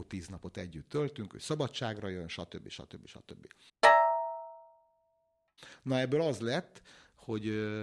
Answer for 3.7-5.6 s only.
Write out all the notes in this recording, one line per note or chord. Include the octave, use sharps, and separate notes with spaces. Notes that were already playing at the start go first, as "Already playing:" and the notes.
D5 E5 G#5 A#5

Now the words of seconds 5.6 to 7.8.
Na ebből az lett, hogy